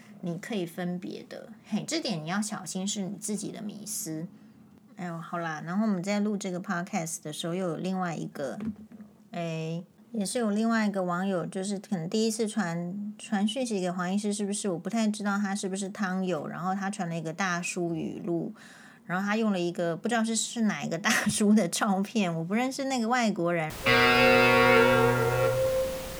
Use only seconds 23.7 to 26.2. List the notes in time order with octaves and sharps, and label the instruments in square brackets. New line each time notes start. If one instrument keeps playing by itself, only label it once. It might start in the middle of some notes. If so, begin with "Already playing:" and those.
[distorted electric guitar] B2 [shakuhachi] A#4 [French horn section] C5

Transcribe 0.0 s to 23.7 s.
你可以分别的。嘿，这点你要小心，是你自己的迷思。哎呦，好啦，然后我们在录这个 podcast 的时候，又有另外一个，哎，也是有另外一个网友，就是可能第一次传传讯息给黄医师，是不是？我不太知道他是不是汤友，然后他传了一个大叔语录。然后他用了一个不知道是是哪一个大叔的照片， 我不认识那个外国人。